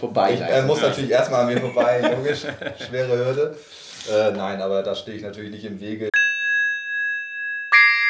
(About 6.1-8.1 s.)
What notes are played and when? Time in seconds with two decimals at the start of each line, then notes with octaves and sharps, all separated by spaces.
6.14 G#6 E7
7.72 D6 G#6 A#6 C7 D7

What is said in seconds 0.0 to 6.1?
vorbei. Ich, er muss natürlich erstmal an mir vorbei, logisch, schwere Hürde. Äh, nein, aber da stehe ich natürlich nicht im Wege.